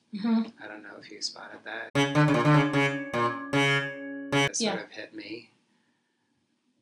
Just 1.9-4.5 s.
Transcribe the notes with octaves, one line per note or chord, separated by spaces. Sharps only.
C#3
D3
C#3
A#2
D3
C#3
C#3
A#2
C#3
C#3